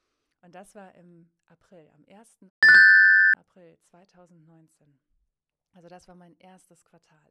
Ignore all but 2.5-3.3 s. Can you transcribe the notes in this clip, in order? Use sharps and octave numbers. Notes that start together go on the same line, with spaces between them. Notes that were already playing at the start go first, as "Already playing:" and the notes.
A6
F#6
G6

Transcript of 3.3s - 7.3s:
April 2019. Also das war mein erstes Quartal.